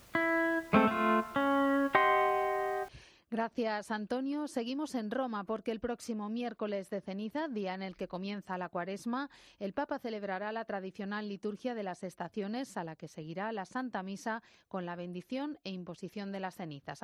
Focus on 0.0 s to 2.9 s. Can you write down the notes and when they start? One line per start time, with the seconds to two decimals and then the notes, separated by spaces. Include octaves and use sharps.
0.15 E4
0.73 G#3 A3 C4 A4
0.87 A3 F4
1.36 C#4
1.95 G4 D#5 F#5 C6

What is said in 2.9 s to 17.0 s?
Gracias, Antonio. Seguimos en Roma porque el próximo miércoles de ceniza, día en el que comienza la cuaresma, el Papa celebrará la tradicional liturgia de las estaciones a la que seguirá la Santa Misa con la bendición e imposición de las cenizas.